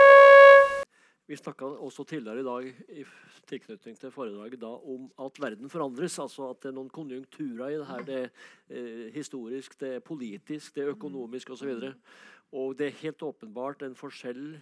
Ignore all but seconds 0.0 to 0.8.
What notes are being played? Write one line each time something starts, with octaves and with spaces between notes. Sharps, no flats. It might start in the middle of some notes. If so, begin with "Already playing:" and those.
Already playing: C#5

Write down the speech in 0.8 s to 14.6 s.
vi snakka også tidligere i dag i tilknytning til foredraget da, om at verden forandres. altså At det er noen konjunkturer i det her. Det er eh, historisk, det er politisk, det er økonomisk osv. Og det er helt åpenbart en forskjell